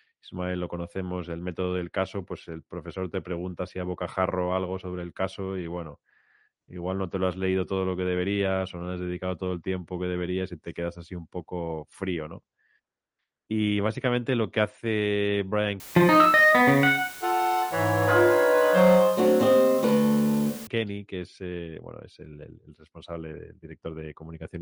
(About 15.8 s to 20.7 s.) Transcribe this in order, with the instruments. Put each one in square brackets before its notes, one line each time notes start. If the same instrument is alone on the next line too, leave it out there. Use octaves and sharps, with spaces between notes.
[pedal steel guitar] F3
D#4
E6
D#5
B3
C#3
F#5
[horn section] F4 [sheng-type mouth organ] A4 F#5
[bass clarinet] G#2 [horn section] E3 [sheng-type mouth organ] C#5
[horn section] D#3 D4 B4 [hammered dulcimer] D#4 F4 G#4
[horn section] F3 C5 [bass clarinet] F#3
[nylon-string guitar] F#3 A3 C4 D4 F#4
D#2 C4 G4 D#5
D2 A3 B4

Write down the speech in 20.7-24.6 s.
Kenny, que es, eh, bueno, es el, responsable, el director de comunicación